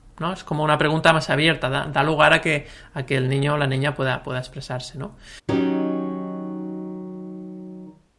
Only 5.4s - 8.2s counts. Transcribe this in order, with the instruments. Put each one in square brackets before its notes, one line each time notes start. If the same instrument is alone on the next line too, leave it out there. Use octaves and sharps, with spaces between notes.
[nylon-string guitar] D#3 F#3 C#4 D#4 F#4 G4